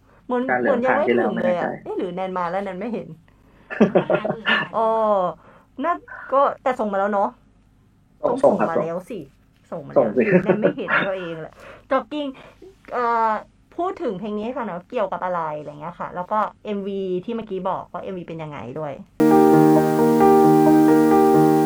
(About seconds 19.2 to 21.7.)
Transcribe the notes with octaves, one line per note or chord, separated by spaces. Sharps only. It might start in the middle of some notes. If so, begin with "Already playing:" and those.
Already playing: D#3 A#3 D#4 G4
G4
D#3
D#4
A#3
G4
D#3
D#4
A#3
G4
D#3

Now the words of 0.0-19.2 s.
เหมือนการเหลืเหอมือนยังไม่ผ่านที่แล้ถึวงไม่เลยแน่ใจอะเอ๊ะหรือแนนมาแล้วแนนไม่เห็นโอ้น่าก็แต่ส่งมาแล้วเนาะส่ต้องงส่ส่งงครับมาส่งแล้วสิส่งมาส่แล้วงสิคือแนนไม่เห็นตัวเองแหละจ็อกกิ้งเอ่อพูดถึงเพลงนี้ให้ฟังหน่อยว่าเกี่ยวกับอะไรอะไรเงี้ยค่ะ แล้วก็เอ็มวีที่เมื่อกี้บอกว่าเอ็มวีเป็นยังไงด้วย